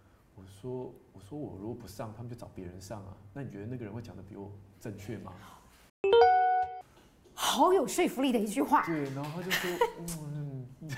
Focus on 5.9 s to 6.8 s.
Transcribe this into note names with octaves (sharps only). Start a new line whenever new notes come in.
G4
A#4
F#5